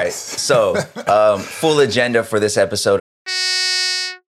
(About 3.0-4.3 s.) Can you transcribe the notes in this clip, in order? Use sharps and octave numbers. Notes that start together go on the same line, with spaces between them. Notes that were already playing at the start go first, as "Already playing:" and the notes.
F#4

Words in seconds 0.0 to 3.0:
Yes. So, um, full agenda for this episode.